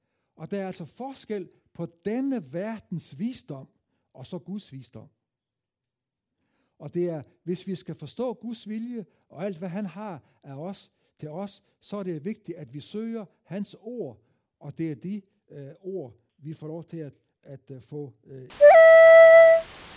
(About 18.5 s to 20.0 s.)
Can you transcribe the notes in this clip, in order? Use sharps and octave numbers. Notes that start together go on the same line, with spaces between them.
D5
G5
E5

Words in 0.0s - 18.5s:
Og der er altså forskel på denne verdens visdom og så Guds visdom. Og det er, hvis vi skal forstå Guds vilje og alt, hvad han har af os, til os, så er det vigtigt, at vi søger hans ord, og det er de øh, ord, vi får lov til at, at øh, få øh,